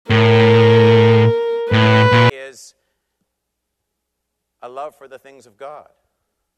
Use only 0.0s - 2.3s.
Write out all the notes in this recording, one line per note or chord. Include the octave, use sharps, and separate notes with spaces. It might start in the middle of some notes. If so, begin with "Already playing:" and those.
A2 A#4
A2 B4
A#2